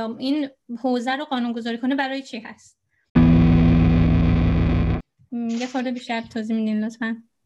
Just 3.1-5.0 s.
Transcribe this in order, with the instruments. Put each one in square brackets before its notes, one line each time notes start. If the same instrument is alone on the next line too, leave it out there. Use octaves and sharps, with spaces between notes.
[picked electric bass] D1 G#1 E3 B3